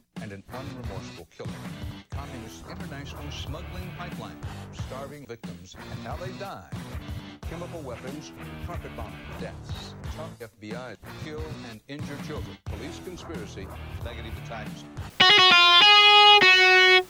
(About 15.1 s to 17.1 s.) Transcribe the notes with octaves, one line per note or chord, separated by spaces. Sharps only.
F#4
G#4
F#4
F4
G#4
F#4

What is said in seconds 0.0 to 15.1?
and an unremorseful killer. Communist international smuggling pipeline, starving victims, and how they die. Chemical weapons, carpet bomb deaths, tough FBI, kill and injure children, police conspiracy, negative attacks,